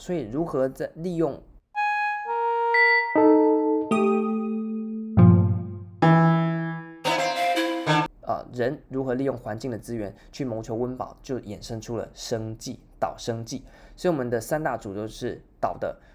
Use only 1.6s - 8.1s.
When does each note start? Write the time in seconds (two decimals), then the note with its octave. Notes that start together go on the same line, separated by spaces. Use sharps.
1.77 G#5
2.28 A#4
2.74 B6
3.16 D#4 A4
3.91 A3 G4 D#6
5.17 G2 A#2 F3
6.02 E3
7.05 B3 C#4 E4 A#5
7.18 C4 F5
7.35 F5
7.56 E4
7.87 D3 D#3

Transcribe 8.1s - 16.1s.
呃，人如何利用环境的资源去谋求温饱，就衍生出了生计，岛生计。所以我们的三大主轴是岛的